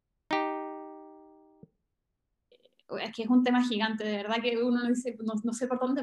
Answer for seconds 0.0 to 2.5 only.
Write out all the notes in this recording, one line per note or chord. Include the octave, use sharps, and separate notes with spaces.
D#4 G4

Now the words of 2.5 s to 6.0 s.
es que es un tema gigante, de verdad que uno dice, no, sé por dónde